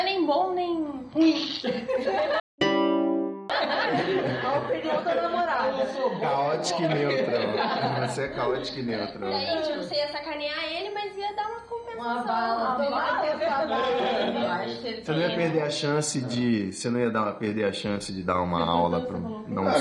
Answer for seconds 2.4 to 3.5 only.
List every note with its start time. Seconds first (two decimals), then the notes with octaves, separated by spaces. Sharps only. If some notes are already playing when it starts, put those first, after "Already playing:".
2.61 G3 C#4 E4 G4 B5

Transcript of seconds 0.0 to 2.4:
é nem bom nem ruim.